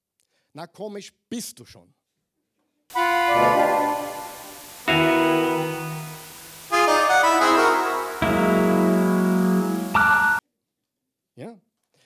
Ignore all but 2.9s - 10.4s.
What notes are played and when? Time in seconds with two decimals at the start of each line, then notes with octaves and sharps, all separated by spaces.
2.95 F4 F#5 B5
3.29 D2 B2 D5
3.54 D4 G4
3.66 D4
4.88 D#3 B3 E4 F#4 F5 G#5
6.72 F4 G#4
6.87 D#4 D5
7.09 F#5
7.23 E4 B5
7.40 C4 E4 G#4
7.57 F#4 A#4
8.22 F#3 G#3 A#3 E4
9.95 A5 A#5 D6 F6 F#6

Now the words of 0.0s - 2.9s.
Na, komisch bist du schon.